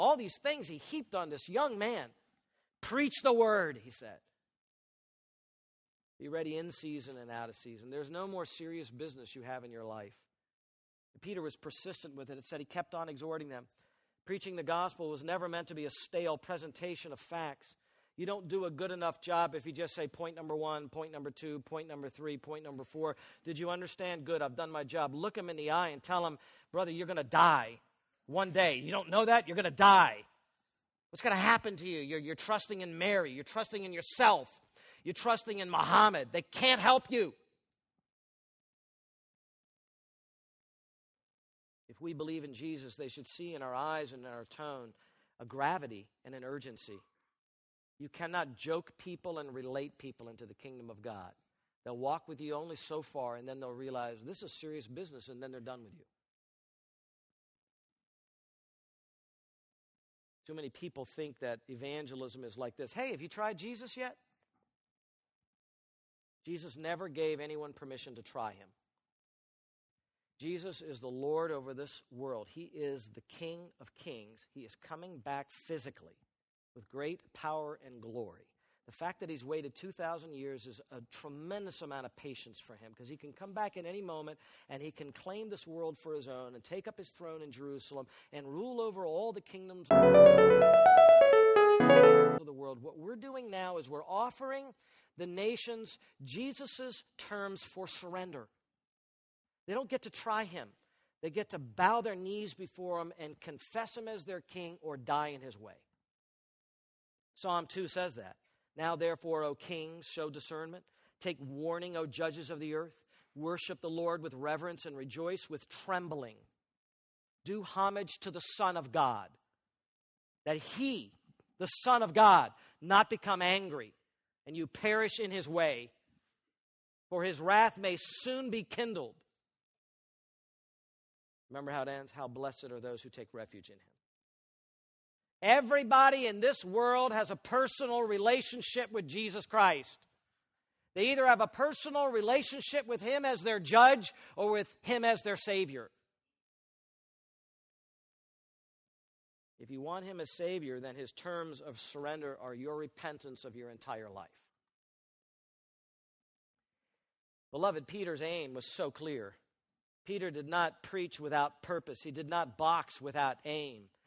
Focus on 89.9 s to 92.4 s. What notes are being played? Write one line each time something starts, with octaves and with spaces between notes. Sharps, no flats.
D2 C#3 F#3 B3 E5
B4
D5
C#5
A4
B4
E5
E5
F#5
E5
E5
C#5
A4
G#4
C#3 E3 B3 G#4
C#5
B4
A4